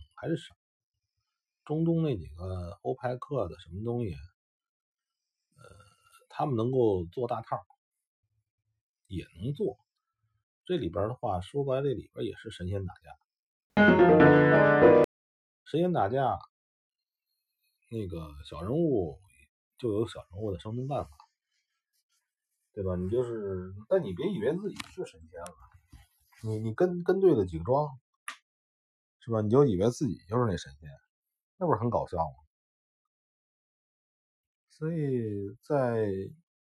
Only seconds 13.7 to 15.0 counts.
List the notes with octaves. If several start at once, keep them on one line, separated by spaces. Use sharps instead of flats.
G#3
F#3
F3
D#3
D3 F3 B3 D#4
G#3 D#4 G#4 D5
D#3 F#3 B3 F4 B4 D5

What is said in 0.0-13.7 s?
还是少。中东那几个欧派克的什么东西，呃，他们能够做大套，也能做。这里边的话，说白，这里边也是神仙打架。